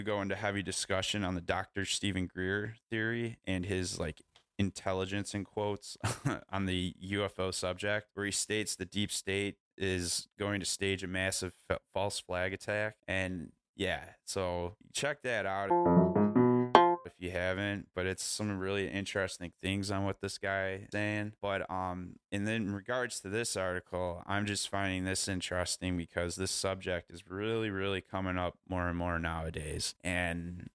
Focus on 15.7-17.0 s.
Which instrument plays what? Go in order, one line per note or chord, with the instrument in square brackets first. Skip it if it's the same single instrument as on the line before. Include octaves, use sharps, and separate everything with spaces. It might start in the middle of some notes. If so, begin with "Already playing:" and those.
Already playing: [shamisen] F3
[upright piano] F2
F#2
G#2
B2
[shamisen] F3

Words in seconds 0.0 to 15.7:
go into heavy discussion on the Dr. Stephen Greer theory and his like intelligence in quotes on the UFO subject, where he states the deep state is going to stage a massive false flag attack. And yeah, so check that out